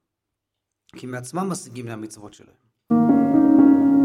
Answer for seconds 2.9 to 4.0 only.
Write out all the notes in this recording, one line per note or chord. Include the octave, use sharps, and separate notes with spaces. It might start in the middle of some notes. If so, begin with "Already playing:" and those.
Already playing: D#3 A#3
C#4
D#4
C#4